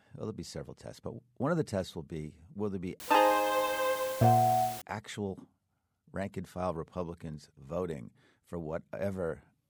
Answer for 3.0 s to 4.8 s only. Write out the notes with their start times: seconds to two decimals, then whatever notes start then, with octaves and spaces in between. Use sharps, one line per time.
3.10 D#4 G#4 C5 A5 A#5
4.21 A#2 E5 F#5